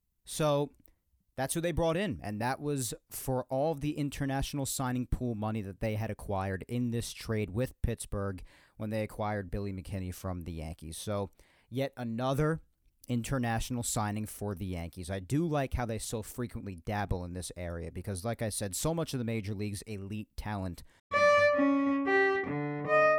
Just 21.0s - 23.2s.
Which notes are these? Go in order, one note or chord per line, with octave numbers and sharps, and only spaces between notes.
D5
C#4
G4
D3
D#5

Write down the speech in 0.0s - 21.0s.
So, that's who they brought in, and that was for all the international signing pool money that they had acquired in this trade with Pittsburgh when they acquired Billy McKinney from the Yankees. So, yet another international signing for the Yankees. I do like how they so frequently dabble in this area because, like I said, so much of the major league's elite talent